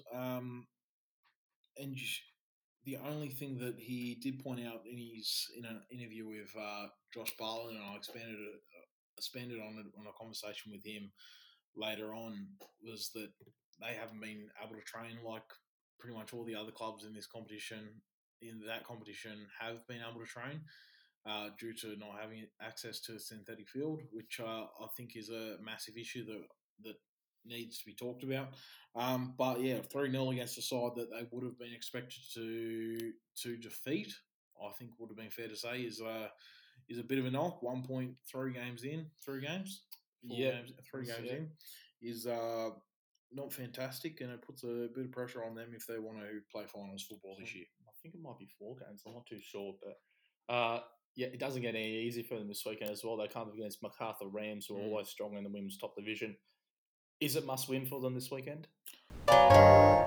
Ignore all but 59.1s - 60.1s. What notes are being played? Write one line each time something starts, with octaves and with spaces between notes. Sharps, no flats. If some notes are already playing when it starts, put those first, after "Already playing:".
F#3 B3 D5 F5 G#5 A#5
G2 D#3 F3 C#5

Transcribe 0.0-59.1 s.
Um, and the only thing that he did point out in his in an interview with uh, Josh Barlin, and I expanded uh, expanded on it on a conversation with him later on, was that they haven't been able to train like pretty much all the other clubs in this competition in that competition have been able to train uh, due to not having access to a synthetic field, which uh, I think is a massive issue that that needs to be talked about. Um, but yeah, three 0 against a side that they would have been expected to to defeat, I think would have been fair to say is uh, is a bit of a knock. One point three games in, three games, four Yeah. games, three games Yeah. in, is uh, not fantastic, and it puts a bit of pressure on them if they want to play finals football this year. I think it might be four games. I'm not too sure, but uh, yeah, it doesn't get any easier for them this weekend as well. They come up against Macarthur Rams, who are Mm. always strong in the women's top division. Is it must win for them this weekend?